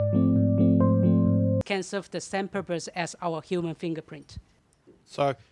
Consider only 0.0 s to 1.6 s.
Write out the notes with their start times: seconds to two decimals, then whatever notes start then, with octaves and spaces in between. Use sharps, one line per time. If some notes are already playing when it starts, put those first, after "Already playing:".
Already playing: G#2 D5
0.13 F3 A3 C4
0.36 G#2
0.58 F3 A3 C4
0.80 G#2 C5
1.03 F3 A3 C4
1.26 G#2